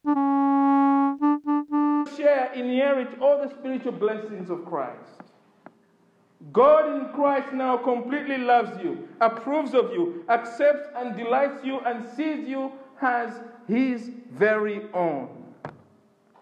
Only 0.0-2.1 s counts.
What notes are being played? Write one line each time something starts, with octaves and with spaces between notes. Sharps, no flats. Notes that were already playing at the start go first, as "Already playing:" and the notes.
D4
C#4
D4
D4
D4